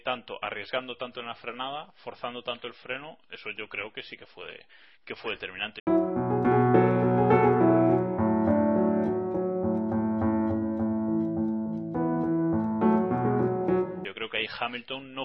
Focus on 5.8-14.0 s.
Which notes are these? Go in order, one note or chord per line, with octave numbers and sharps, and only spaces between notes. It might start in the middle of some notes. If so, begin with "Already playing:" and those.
F#3 E4
B2
G#4
B2
G#4
F#3 A4
B2
G#4
B2 A4
G#4
F#3 E4
F#3
A2
A2 D4
F#3
F#3
F#3
A2
A2
A2 C#4
A2
A2
E3
A2
E3
E3 B3
E3
A2
F#3 A3
B2
G#3
F#3
F#3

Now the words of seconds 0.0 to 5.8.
tanto, arriesgando tanto en la frenada, forzando tanto el freno, eso yo creo que sí que fue, que fue determinante.